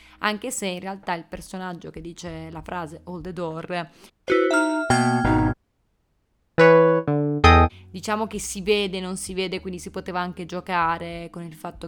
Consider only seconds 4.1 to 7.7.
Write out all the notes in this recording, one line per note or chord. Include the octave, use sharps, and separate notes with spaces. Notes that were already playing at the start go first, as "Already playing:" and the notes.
E4 F#4 B4 C5
D#4 E5 F6
B2 A#3 G5 F6 G#6
G#1 B2 D#4
E3 B4 C#5
D3
E2 G#4 A4 D#5 G5 D#6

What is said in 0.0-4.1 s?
anche se in realtà il personaggio che dice la frase hold the door,